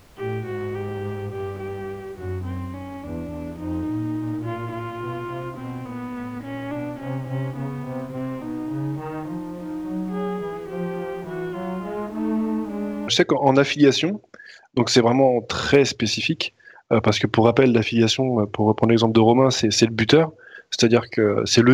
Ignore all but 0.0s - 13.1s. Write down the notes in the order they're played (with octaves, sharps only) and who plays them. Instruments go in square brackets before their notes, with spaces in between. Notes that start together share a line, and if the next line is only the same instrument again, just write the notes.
[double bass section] A2 [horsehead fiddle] G4
[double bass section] G#2 [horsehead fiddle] F#4
[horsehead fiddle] G4
[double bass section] G2 [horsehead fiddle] G4
[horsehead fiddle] G4
[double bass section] F#2 [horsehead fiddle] F#4
[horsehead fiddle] C4
C#4
[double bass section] E2 [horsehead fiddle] D4
[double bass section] E2
[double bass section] F2 [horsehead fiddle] D#4
[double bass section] A#2
[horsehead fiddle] F4
F4
[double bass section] B2
C3
[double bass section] B2 [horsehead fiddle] C4
[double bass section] A#2 [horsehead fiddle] B3
[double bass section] A2
[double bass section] A#2 [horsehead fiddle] C#4
[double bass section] B2 [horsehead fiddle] D4
[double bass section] C3 [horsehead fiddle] C#4
[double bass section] C3 [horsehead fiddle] C#4
[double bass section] C#3 [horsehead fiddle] B3
[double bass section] C3
[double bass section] C3 [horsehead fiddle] C4
[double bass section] B2 [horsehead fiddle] D#4
[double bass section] C#3
[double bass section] D#3 [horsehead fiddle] D#4
[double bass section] F3
[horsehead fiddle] D#4
[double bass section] F#3
[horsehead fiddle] G#4
[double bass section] E3
[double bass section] F3 [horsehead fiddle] G4
[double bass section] E3 [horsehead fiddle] F#4
[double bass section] F#3 [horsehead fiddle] F4
[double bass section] G#3
[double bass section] A3 [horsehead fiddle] D#4
[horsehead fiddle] D#4
[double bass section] G#3 [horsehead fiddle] D4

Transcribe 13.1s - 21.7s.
je sais qu'en affiliation, donc c'est vraiment très spécifique, parce que pour rappel, l'affiliation, pour reprendre l'exemple de Romain, c'est le buteur. C'est-à-dire que c'est le